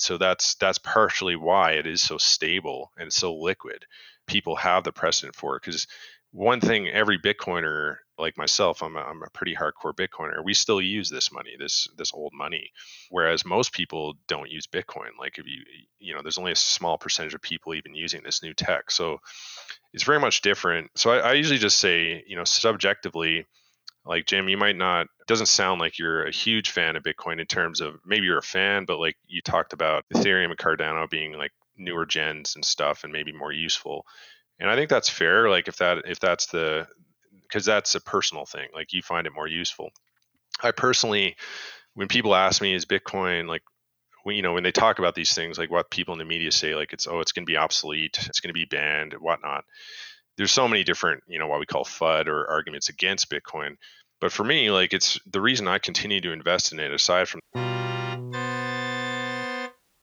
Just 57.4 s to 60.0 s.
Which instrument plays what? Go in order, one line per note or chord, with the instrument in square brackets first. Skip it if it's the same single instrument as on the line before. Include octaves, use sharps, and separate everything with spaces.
[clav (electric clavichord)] B2 [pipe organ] G3 F4 A#5
[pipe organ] B3 C5 A6